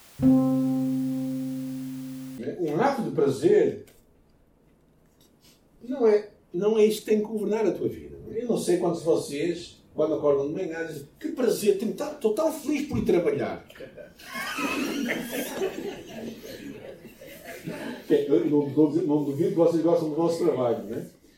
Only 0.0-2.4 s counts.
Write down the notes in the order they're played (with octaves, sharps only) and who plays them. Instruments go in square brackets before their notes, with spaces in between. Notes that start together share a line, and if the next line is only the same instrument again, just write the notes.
[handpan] C#3 C4